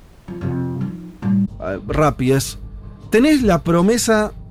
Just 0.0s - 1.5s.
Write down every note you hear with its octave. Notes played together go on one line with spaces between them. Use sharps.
F3
F2 C3
F3 D#4
A2 G3